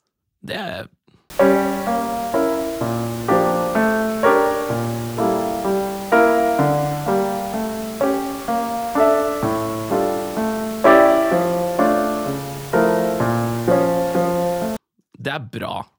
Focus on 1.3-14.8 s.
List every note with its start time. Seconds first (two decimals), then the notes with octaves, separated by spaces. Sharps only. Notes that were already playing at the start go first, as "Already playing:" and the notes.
1.39 G3 C#4
1.87 A#3
2.34 C#4 E4 A#4
2.81 A#2
3.28 F3 A#3 D4 G4
3.75 A3
4.23 D4 G4 A#4 C#5
4.70 A#2
5.17 G3 A#3 E4 A4
5.64 G3
6.12 A#3 E4 A#4
6.59 D3
7.06 G3 A#3
7.54 A3
8.01 C#4 G4
8.48 A#3
8.95 D4 A4 E5
9.43 A2
9.90 G3 D4 F4 A4
10.37 A3
10.84 C#4 E4 G4 D5
11.31 F3
11.79 A3 D4 F4 C#5
12.26 C#3
12.73 F3 A3 E4 A#4
13.20 A#2
13.68 F3 C#4
14.15 F3
14.62 A3